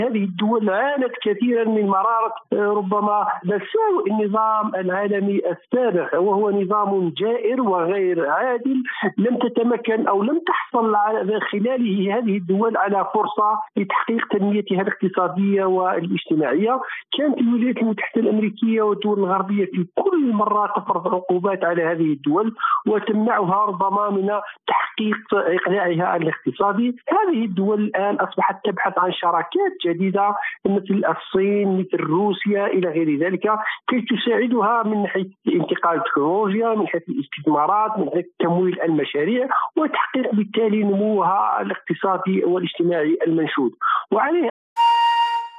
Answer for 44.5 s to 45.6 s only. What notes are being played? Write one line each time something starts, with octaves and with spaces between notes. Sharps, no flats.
A#5